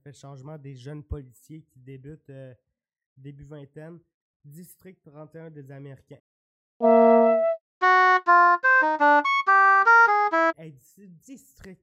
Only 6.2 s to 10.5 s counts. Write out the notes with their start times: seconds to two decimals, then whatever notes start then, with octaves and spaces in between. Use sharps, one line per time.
6.82 A#3 E5
7.82 F#4
8.27 F4
8.64 C5
8.82 D#4
9.00 D4
9.25 C#6
9.48 G4
9.86 A#4
10.08 G#4
10.32 E4